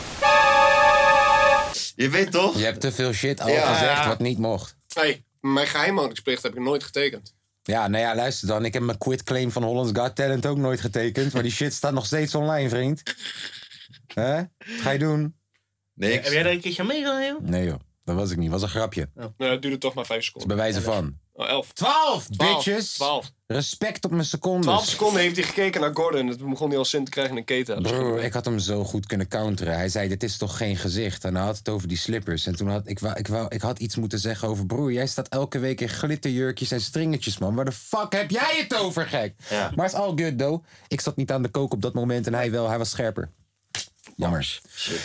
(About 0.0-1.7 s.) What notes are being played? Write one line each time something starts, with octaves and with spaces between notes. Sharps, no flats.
C#5 D5 G#5 A5 D#6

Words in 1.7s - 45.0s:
je weet toch? Je hebt te veel shit al Ja. gezegd wat niet mocht. Hey, mijn geheimhoudingsplicht heb ik nooit getekend. Ja, nou ja, luister dan. Ik heb mijn quitclaim van Holland's Got Talent ook nooit getekend. Maar die shit staat nog steeds online, vriend. Hè? Wat ga je doen? Niks. Heb jij daar een keertje aan meegedaan, joh? Nee joh, dat was ik niet. was een grapje. Nee, het duurde toch maar vijf seconden. Bij wijze van. Oh, elf. 12, Twaalf. bitches. Twaalf. Respect op mijn secondes. 12 seconden heeft hij gekeken naar Gordon. En toen begon hij al zin te krijgen in een keten. Broer, ik had hem zo goed kunnen counteren. Hij zei, dit is toch geen gezicht? En hij had het over die slippers. En toen had ik, wou, ik, wou, ik had iets moeten zeggen over... Broer, jij staat elke week in glitterjurkjes en stringetjes, man. Waar de fuck heb jij het over, gek? Ja. Maar het is all good, though. Ik zat niet aan de kook op dat moment en hij wel. Hij was scherper. Jammer.